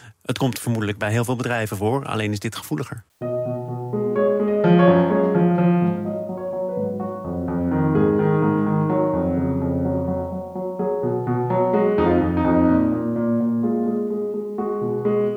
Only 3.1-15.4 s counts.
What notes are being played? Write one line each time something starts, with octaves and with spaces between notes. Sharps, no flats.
B2 D#5
B2
B2
G#3
G#3 C#5
G#3
D#5
F3
C#5
F#2
G#3 C#5
F3
F3
G#2
F#3 D#5
F#3
C#5
F#3
B4
G#2
F#3 F#4
F2
F2
D#3
G#2 G#4
D#3
G#2
D#3
F#3
F2
C#3
F2
F#3
F#3
F#3
F#3
F#3 G#4
B2
B2
F#3
G#3 F#4
F2 D#4
F4
F2
D#4
F2
A#2
A#2
A#2
A#2
G#3 F4
G#3
G#3
G#3
G#3 F#4
B2
G#3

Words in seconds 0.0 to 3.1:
Het komt vermoedelijk bij heel veel bedrijven voor. Alleen is dit gevoeliger.